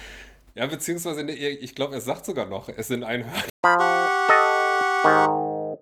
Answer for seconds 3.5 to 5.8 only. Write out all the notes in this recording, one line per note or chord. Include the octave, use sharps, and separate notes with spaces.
F3 B5
G4 F#5 C#6
A4 D#5
G#2 D#3